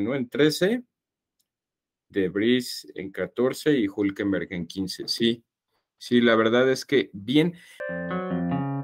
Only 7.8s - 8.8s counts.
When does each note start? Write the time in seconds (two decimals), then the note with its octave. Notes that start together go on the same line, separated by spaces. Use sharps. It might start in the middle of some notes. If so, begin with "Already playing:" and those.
Already playing: C5 D5
7.89 F2
8.11 F#3
8.31 F2
8.51 C#3